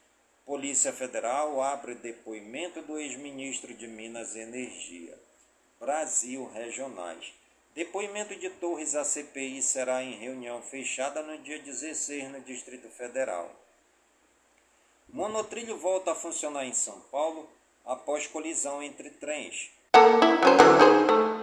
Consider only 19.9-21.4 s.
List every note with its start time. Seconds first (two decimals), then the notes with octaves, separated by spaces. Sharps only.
19.94 A#3 A4 F#5
20.22 E4
20.43 F#3 C#4 C5
20.59 D3 E3 F#3
20.79 D#4 G#4 C5
21.09 A3